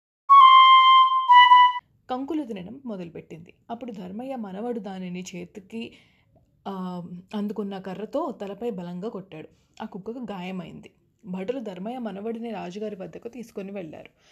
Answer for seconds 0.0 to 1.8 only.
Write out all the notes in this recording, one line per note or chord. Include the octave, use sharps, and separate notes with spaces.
C#6
C6
B5
B5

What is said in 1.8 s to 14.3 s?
కంకులు తినడం మొదలుపెట్టింది. అప్పుడు ధర్మయ్య మనవడు దానిని చేతికి అందుకున్న కర్రతో తలపై బలంగా కొట్టాడు. ఆ కుక్కకు గాయమైంది. భటులు ధర్మయ్య మనవడిని రాజుగారి వద్దకు తీసుకొని వెళ్ళారు.